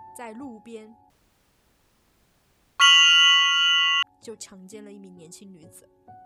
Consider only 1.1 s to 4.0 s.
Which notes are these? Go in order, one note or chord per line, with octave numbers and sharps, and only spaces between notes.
C#6 F6 B6 F7 F#7